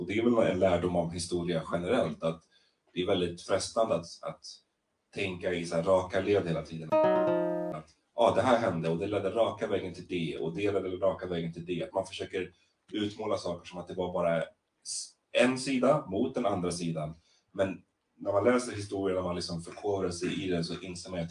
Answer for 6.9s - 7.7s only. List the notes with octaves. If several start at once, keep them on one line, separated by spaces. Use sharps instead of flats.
D#4
F#3
F4
F3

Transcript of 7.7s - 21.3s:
Att ja, det här hände och det ledde raka vägen till det och det ledde raka vägen till det. Att man försöker utmåla saker som att det var bara en sida mot den andra sidan. Men när man läser historien, och man liksom förkovrar sig i den så inser man att